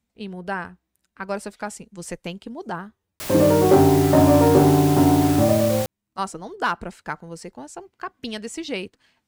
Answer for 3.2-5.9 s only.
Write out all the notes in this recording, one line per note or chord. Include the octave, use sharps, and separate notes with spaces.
G2 D#3 C5
D5
A#4
F#4
F#2 D3 G4
F#2 D3 D#5
D5
A#4
F#2 D3 G4
F#2 D3
A2 D5
D#5
D5
C5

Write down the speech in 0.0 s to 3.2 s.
em mudar? Agora você ficar assim, você tem que mudar.